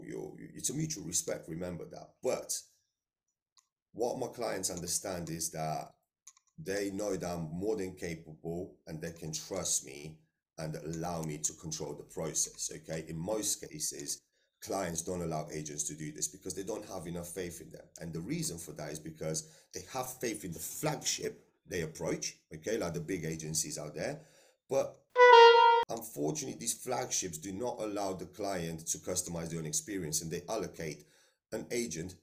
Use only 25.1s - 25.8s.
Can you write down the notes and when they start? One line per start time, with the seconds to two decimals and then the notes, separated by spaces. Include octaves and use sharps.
25.19 B4
25.33 A#4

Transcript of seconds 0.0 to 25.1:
You're it's a mutual respect. Remember that. But what my clients understand is that they know that I'm more than capable and they can trust me and allow me to control the process. Okay. In most cases, clients don't allow agents to do this because they don't have enough faith in them. And the reason for that is because they have faith in the flagship they approach, okay, like the big agencies out there. But